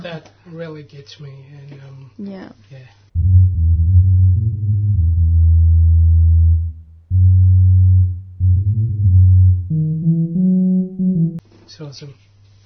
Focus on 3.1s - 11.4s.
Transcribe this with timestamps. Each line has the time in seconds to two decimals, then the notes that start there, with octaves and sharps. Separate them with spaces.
3.15 E2
3.21 F#2
3.54 E2
3.75 E2
3.86 F#2
4.04 F#2
4.19 F#2
4.36 A2
4.52 G#2
4.72 G#2
4.94 E2
5.17 E2
7.11 F#2
8.40 F#2
8.56 G#2
8.73 A2
8.89 G#2
9.04 F#2
9.70 D#3
10.02 E3
10.35 F#3
10.99 F#3
11.15 E3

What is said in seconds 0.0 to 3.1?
That really gets me. And um, Yeah. yeah,